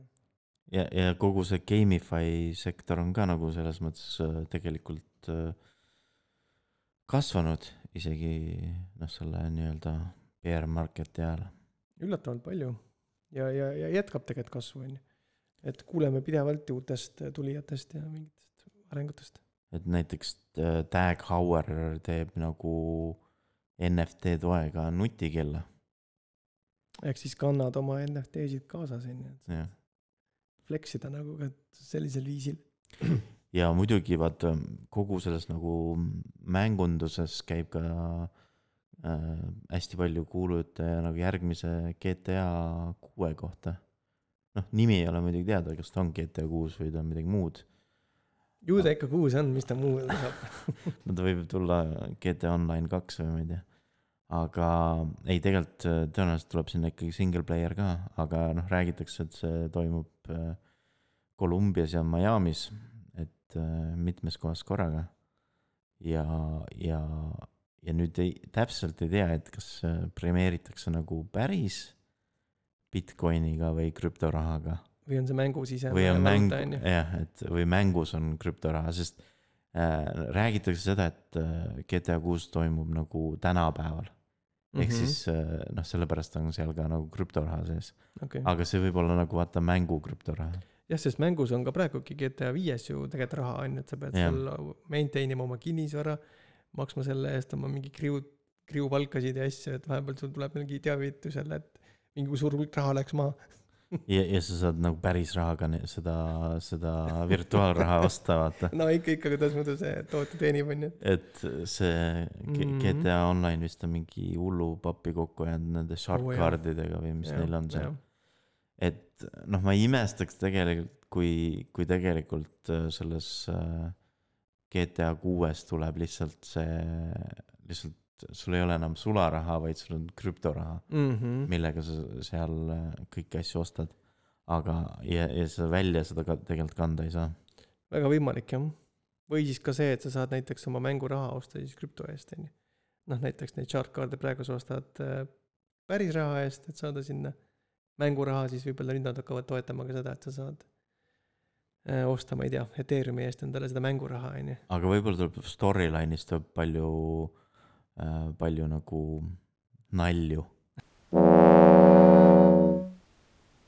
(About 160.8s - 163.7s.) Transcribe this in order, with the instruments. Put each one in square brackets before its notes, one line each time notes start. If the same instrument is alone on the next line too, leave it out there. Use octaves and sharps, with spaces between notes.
[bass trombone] E2 [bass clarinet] F#3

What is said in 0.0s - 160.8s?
ja, ja kogu see Gamify sektor on ka nagu selles mõttes äh, tegelikult äh, kasvanud isegi noh, selle nii-öelda bear market'i ajal. üllatavalt palju ja, ja, ja jätkab tegelikult kasvu, on ju. et kuuleme pidevalt uutest tulijatest ja mingitest arengutest. et näiteks äh, Tag Heuer teeb nagu NFT toega nutikella, ehk siis kannad oma NFT-sid kaasas, on ju, jah. Flex ida nagu ka sellisel viisil. ja muidugi vaata kogu selles nagu mängunduses käib ka äh, hästi palju kuulujutte nagu järgmise GTA kuue kohta. noh, nimi ei ole muidugi teada, kas ta on GTA kuus või ta on midagi muud. ju ta ikka kuus on, mis ta muud saab. no ta võib tulla GTA Online kaks või ma ei tea. aga ei, tegelikult tõenäoliselt tuleb sinna ikkagi single player ka, aga noh, räägitakse, et see toimub äh, Kolumbias ja Miami's, et äh, mitmes kohas korraga. ja, ja, ja nüüd ei, täpselt ei tea, et kas äh, premeeritakse nagu päris Bitcoiniga või krüptorahaga või on see mängu sise. või on mäng, jah, et või mängus on krüptoraha, sest äh, räägitakse seda, et äh, GTA kuus toimub nagu tänapäeval. Ehk Mhm. siis äh, noh, sellepärast on seal ka nagu krüptoraha sees, okei, aga see võib olla nagu vaata mängu krüptoraha. jah, sest mängus on ka praegugi GTA viies ju tegelikult raha on ju, et sa pead Jah. seal maintain ima oma kinnisvara, maksma selle eest oma mingi kriu, kriupalkasid ja asju, et vahepeal sul tuleb mingi teavitus jälle, et mingi suur hulk raha läks maha. ja, ja sa saad nagu päris rahaga seda, seda virtuaalraha osta, vaata. no ikka, ikka, kuidas muidu see toote teenib, on ju. et see G- Mhm. GTA Online vist on mingi hullu pappi kokku jäänud nende shark Oo, jah. card'idega või mis neil on seal. et noh, ma ei imestaks tegelikult, kui, kui tegelikult äh, selles äh, GTA kuues tuleb lihtsalt see, lihtsalt sul ei ole enam sularaha, vaid sul on krüptoraha, mm. -hmm. millega sa seal äh, kõiki asju ostad. aga, ja, ja sa välja seda ka tegelikult kanda ei saa. väga võimalik jah. või siis ka see, et sa saad näiteks oma mänguraha osta siis krüpto eest, on ju. noh, näiteks neid shark card'e praegu sa ostad äh, päris raha eest, et saada sinna mänguraha, siis võib-olla nüüd nad hakkavad toetama ka seda, et sa saad äh, osta, ma ei tea, Ethereumi eest endale seda mänguraha, on ju. aga võib-olla tuleb storyline'ist tuleb palju palju nagu nalju